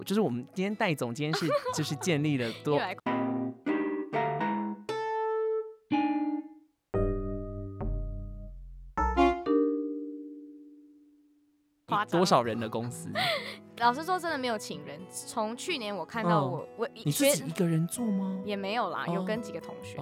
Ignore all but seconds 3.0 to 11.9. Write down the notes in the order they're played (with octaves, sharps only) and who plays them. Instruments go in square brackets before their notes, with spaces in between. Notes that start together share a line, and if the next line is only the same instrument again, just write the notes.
[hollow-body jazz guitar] A#2 C4 G4 D#5 B5
D4 D#4 G4
D2 G4 A4 E5 F5 A#5
G#3 E4 B4 A#5
[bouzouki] A4
[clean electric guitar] D4 D#4 G#5
[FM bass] D1 [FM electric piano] G2 D#5
[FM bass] F1
[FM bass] B1 [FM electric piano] A4 A#4
[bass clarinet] C#4 [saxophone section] F4 [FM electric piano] C6
[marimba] D4 D#4 G4 A#4